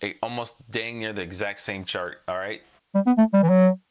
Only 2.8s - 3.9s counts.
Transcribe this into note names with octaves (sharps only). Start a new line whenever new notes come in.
G3
B3
A3
G3
E3
F#3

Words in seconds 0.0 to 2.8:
a, almost dang near the exact same chart. All right,